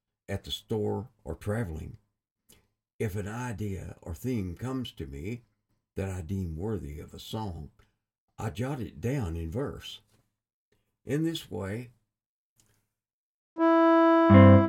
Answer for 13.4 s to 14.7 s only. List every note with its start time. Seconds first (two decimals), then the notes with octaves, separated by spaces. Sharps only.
13.59 E4
14.30 G2 C4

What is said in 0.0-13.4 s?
at the store or traveling, if an idea or theme comes to me that I deem worthy of a song, I jot it down in verse. In this way,